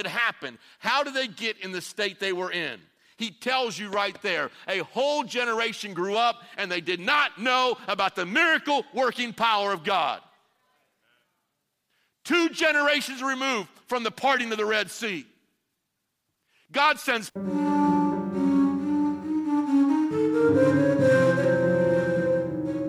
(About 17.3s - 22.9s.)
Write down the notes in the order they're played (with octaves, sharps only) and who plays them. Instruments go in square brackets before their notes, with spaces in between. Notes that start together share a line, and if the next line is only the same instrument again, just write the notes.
[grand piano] G3
[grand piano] F#3 [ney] D4
[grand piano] G3
F3
F#3
G3
[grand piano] F#3 [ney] C#4
[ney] D4
D#4
D4
C#4
D#4
[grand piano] D#3 [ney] A4
[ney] A#4
[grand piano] D3
C#3
[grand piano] D3 [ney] C5
[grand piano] C#3
[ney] C#5
[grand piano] C3 [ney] C5
[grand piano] F3
E3
[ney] C#5
[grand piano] F#3 [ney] C5
[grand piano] F3
F#3
F3
E3
E3
D#3
[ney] C#5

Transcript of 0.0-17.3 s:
had happened. How did they get in the state they were in? He tells you right there a whole generation grew up and they did not know about the miracle working power of God. Two generations removed from the parting of the Red Sea. God sends